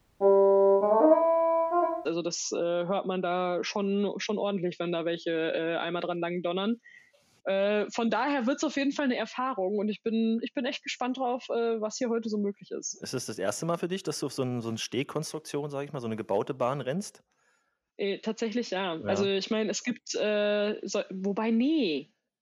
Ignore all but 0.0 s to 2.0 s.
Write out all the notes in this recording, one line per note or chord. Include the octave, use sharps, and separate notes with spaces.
G3
G#3
A3
D#4
E4
F4
E4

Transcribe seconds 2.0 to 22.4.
Also das äh, hört man da schon, schon ordentlich, wenn da welche äh, einmal dran lang donnern. äh, von daher wird es auf jeden Fall eine Erfahrung und ich bin, ich bin echt gespannt drauf, äh, was hier heute so möglich ist. Ist es das erste Mal für dich, dass du auf so, ein, so eine Stehkonstruktion, sage ich mal, so eine gebaute Bahn rennst? Äh, tatsächlich ja. ja. Also ich meine, es gibt, äh, so, wobei, nee,